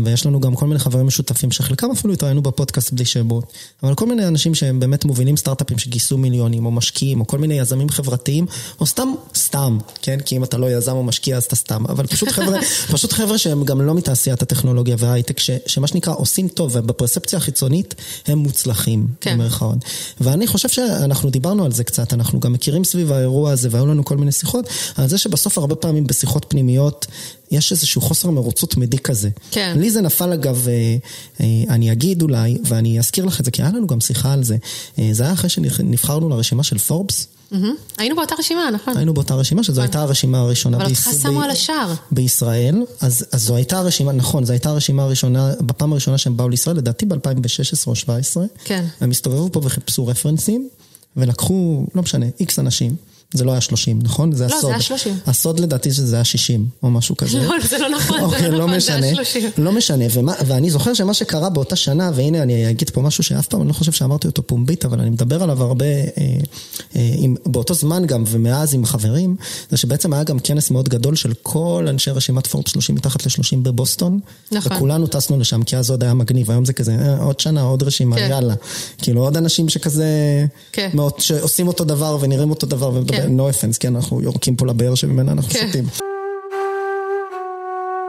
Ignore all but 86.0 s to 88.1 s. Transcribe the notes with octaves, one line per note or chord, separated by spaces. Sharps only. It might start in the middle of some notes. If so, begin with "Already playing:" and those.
Already playing: G4
G4
F#4